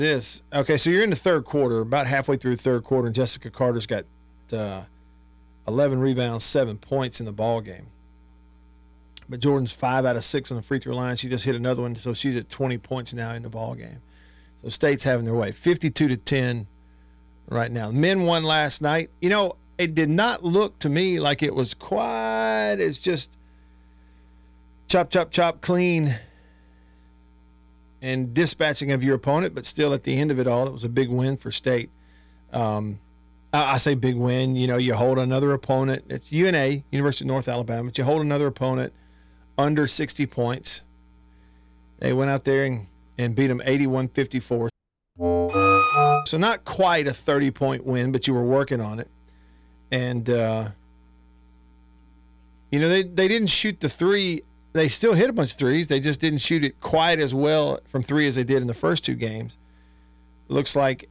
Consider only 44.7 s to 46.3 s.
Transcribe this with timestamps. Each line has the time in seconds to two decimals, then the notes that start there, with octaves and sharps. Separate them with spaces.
45.18 F2
45.53 G2 D#6
45.93 D3